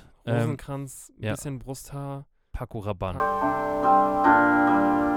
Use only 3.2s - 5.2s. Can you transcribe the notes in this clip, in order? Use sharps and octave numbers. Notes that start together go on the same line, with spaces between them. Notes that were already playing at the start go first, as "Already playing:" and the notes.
Already playing: G3 A4 C5 D5
C3 D4
G3 C4
A#2 D4
G3